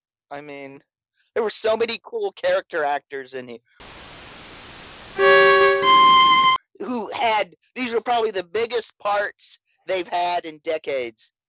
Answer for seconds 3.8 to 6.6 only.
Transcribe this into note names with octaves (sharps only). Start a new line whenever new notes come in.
G4 C#5
C6